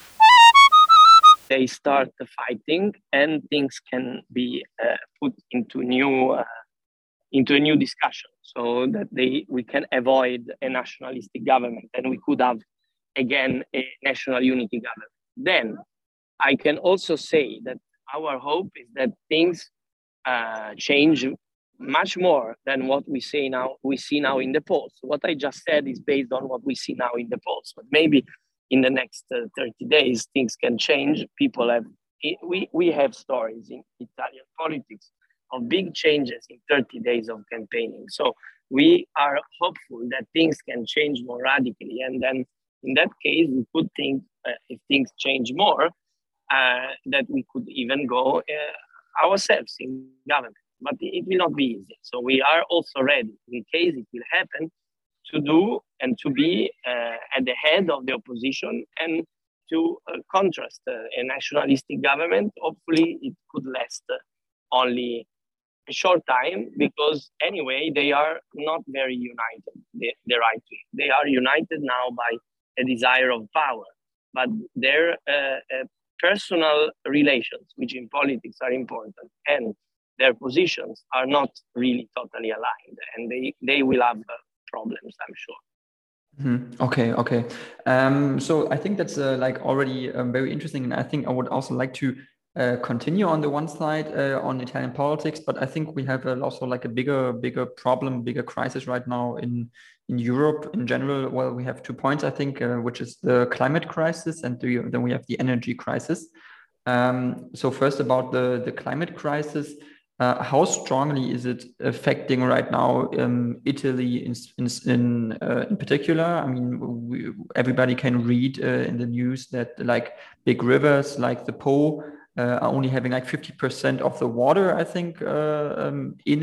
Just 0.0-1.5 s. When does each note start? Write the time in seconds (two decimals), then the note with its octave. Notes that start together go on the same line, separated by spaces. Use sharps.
0.20 A5
0.29 B5
0.37 A#5
0.54 C#6
0.72 D#6
0.89 E6
0.96 D#6
1.05 E6
1.23 D#6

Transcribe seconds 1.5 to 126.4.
they start fighting and things can be uh, put into new uh, into a new discussion so that they we can avoid a nationalistic government and we could have again a national unity government then i can also say that our hope is that things uh, change much more than what we see now we see now in the polls. What i just said is based on what we see now in the polls but maybe in the next uh, 30 days things can change. People have we, we have stories in italian politics of big changes in 30 days of campaigning. So we are hopeful that things can change more radically and then in that case we could think uh, if things change more uh, that we could even go uh, ourselves in government. But it will not be easy. So we are also ready, in case it will happen, to do and to be uh, at the head of the opposition and to uh, contrast uh, a nationalistic government. Hopefully, it could last uh, only a short time because, anyway, they are not very united, the, the right wing. They are united now by a desire of power, but their personal relations, which in politics are important, and their positions are not really totally aligned, and they, they will have uh, problems, I'm sure. Mm-hmm. Okay, okay. Um, so I think that's uh, like already um, very interesting, and I think I would also like to uh, continue on the one side uh, on Italian politics, but I think we have also like a bigger, bigger problem, bigger crisis right now in in Europe in general. Well, we have two points, I think, uh, which is the climate crisis, and the, then we have the energy crisis. Um, so first about the the climate crisis. Uh, how strongly is it affecting right now um, Italy in in in, uh, in particular? I mean, we, everybody can read uh, in the news that like big rivers like the Po uh, are only having like 50% of the water, I think, uh, um, in